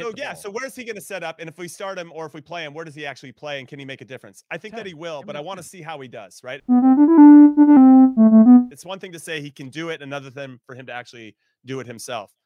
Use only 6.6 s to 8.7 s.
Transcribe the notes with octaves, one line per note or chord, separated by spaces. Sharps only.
B3
C4
D4
E4
D4
D4
D4
C4
A3
A3
B3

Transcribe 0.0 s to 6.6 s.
So yeah. Ball. So where's he going to set up? And if we start him or if we play him, where does he actually play? And can he make a difference? I think 10. that he will, but I want to see how he does. Right.